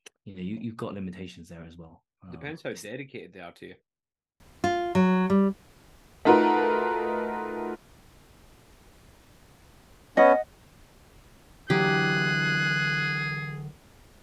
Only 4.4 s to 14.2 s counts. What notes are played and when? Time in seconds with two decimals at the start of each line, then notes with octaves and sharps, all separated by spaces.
4.64 F4
4.95 F#3
5.30 G3
6.25 A3 D#4 F4 F#4 A#4 B4
10.17 B3 C#4 D#5 F#5
11.70 D3 E3 F#3 G4 G#4 F#6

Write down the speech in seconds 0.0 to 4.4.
you know, you, you've got limitations there as well. Um, Depends how dedicated they are to you.